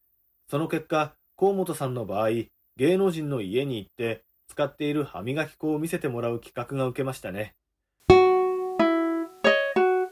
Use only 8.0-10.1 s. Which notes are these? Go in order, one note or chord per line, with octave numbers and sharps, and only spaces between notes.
F#4
E4
C#5 D#5
F#4